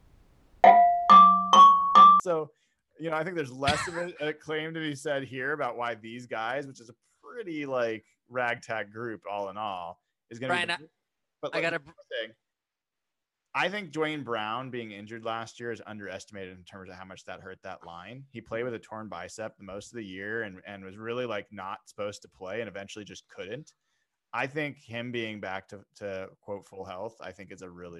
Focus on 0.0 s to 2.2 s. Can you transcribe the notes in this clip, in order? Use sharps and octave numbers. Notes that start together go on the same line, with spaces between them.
F5
D6
C#6
D6